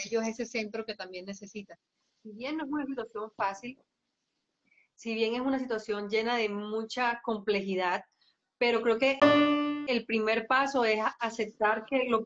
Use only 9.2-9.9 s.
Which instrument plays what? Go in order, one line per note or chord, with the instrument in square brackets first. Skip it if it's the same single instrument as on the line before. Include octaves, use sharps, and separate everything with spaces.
[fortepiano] D4